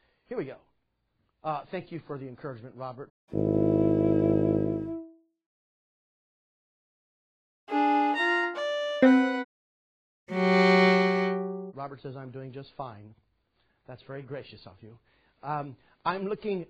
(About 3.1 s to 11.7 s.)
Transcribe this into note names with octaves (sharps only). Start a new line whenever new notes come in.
G#1 E4
D4 G#4
F4 A#5
D5
C4 B4 F#5
F#3 G4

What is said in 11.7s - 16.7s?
Robert says I'm doing just fine. That's very gracious of you. Um, I'm looking.